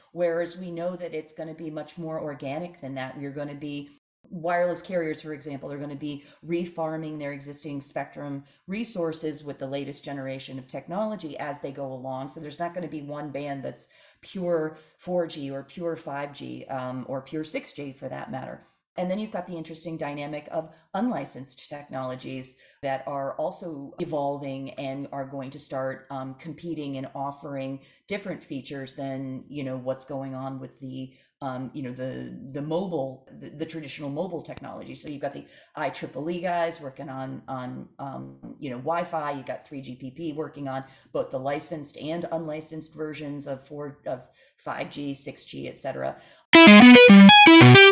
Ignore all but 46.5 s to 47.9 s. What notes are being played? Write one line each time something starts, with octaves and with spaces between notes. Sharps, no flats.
E4
G#3
B3
B4
G3
G#5
E4
B2
G4